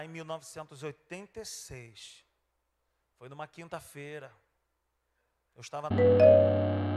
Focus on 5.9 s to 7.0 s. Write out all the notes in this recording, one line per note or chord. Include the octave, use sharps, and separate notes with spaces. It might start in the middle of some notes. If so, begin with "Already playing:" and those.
Already playing: G2 G3 A#3 C#4
B4
D#5
C#5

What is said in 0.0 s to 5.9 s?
em 1986, foi numa quinta-feira, eu estava